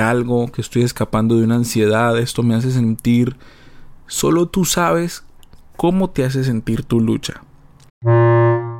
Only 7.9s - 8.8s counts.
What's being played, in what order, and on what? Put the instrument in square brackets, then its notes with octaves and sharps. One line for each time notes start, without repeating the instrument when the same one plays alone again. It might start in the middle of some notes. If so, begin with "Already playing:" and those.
[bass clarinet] A#2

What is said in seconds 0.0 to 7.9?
algo, que estoy escapando de una ansiedad, esto me hace sentir... Solo tú sabes cómo te hace sentir tu lucha.